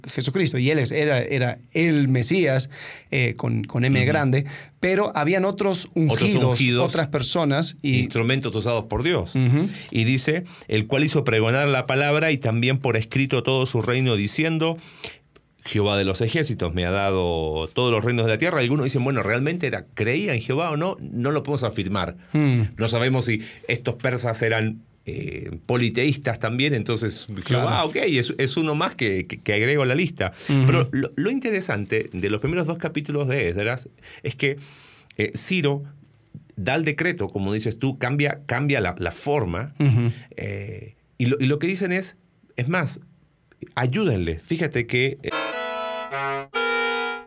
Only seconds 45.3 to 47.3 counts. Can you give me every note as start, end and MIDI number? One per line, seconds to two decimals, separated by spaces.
45.31 45.48 50
45.31 45.48 51
45.31 45.48 57
45.31 45.48 61
45.31 45.48 64
45.31 45.48 72
45.52 46.04 57
45.52 46.04 59
45.52 46.04 71
45.52 46.04 76
46.11 46.39 49
46.54 47.21 59
46.54 47.21 68
46.54 47.21 70